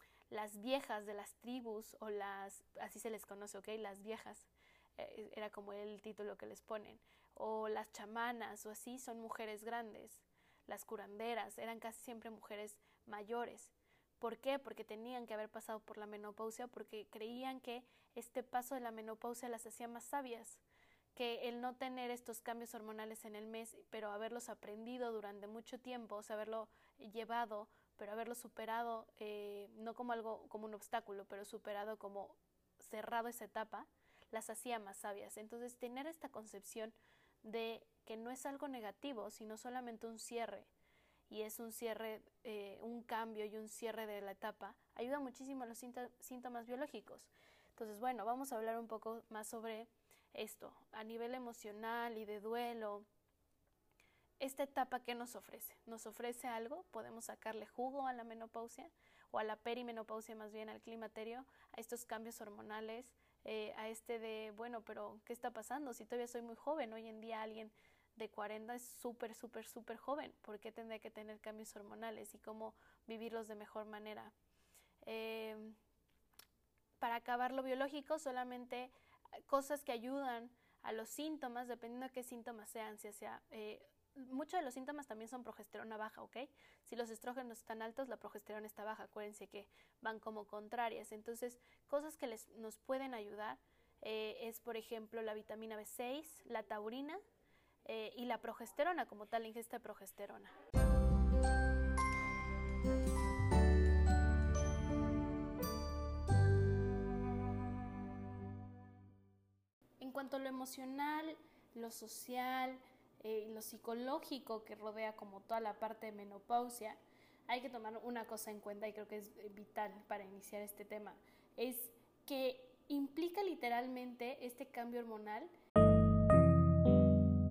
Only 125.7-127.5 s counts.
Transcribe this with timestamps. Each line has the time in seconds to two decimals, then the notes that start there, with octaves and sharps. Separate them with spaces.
125.76 G1 G2 E3 A3 D#5
126.30 F2 C3 E3 D#5
126.85 F2 D3 G3 B3